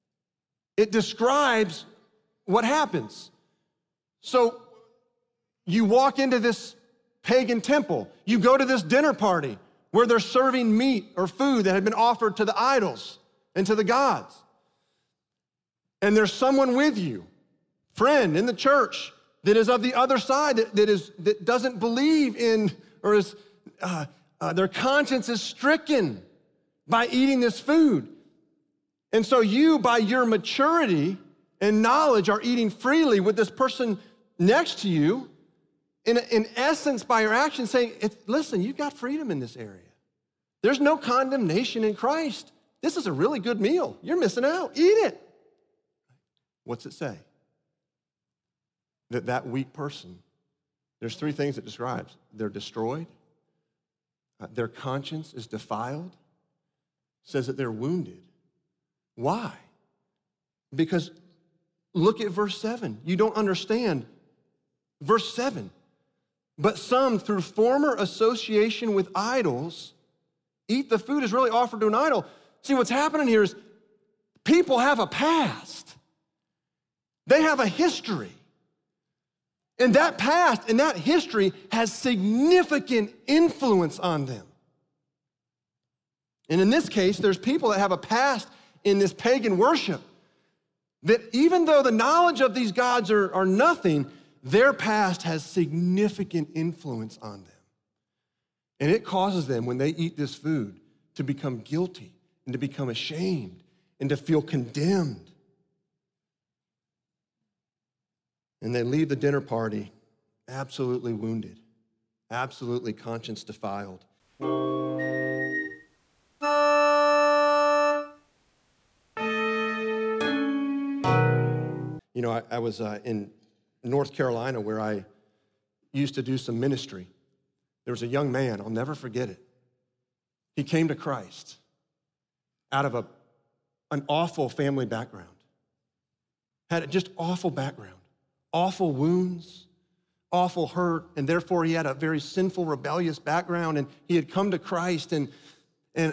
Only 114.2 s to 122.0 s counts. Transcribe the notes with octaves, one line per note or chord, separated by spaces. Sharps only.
C3 D#4 G4 A#4 C#6
A#6
D4 E6
A3 A4 D#5
C#4 D4 G#5
B2 D#3 F#3 G#3 A#4 B4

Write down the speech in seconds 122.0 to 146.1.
You know, I, I was uh, in North Carolina where I used to do some ministry. There was a young man, I'll never forget it. He came to Christ out of a, an awful family background, had just awful background, awful wounds, awful hurt, and therefore he had a very sinful, rebellious background, and he had come to Christ and and,